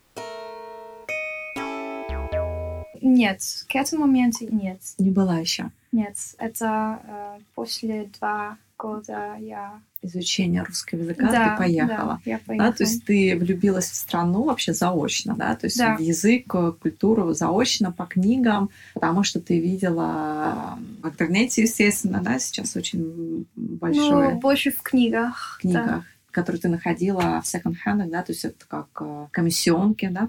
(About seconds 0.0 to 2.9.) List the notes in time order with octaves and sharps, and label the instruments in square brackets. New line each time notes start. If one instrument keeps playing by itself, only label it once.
[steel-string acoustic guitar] A3 A#4
[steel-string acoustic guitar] D#5 [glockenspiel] C#7 D#7
[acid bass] C#4 [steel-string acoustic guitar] E4 G4 A4
[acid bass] C#2
[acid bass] E2 [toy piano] D#5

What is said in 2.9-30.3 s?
э, нет, к этому моменту нет. Не была еще. Нет, это э, после два года я... Изучение русского языка да, ты поехала. Да, я поехала. Да, то есть ты влюбилась в страну вообще заочно, да, то есть Да. в язык, э, культуру заочно по книгам, потому что ты видела в интернете, естественно, да, сейчас очень большое Ну, больше в книгах. в книгах, которые ты находила в секонд-хендах, да, то есть это как э, комиссионки, да,